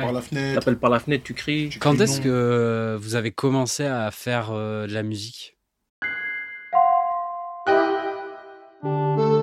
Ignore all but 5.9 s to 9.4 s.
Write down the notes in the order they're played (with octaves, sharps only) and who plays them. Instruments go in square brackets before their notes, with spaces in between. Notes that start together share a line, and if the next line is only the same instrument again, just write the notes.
[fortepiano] F#6 [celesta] G#6 C7
[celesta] F5 F#5 C6
[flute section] E4 G4 [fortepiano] D#5 G5 F#6
[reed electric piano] D3 G4 [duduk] D4
[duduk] A3 [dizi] A4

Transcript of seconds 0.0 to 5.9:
par la fenêtre. T'appelles par la fenêtre, tu cries. tu Quand est-ce que vous avez commencé à faire euh, de la musique?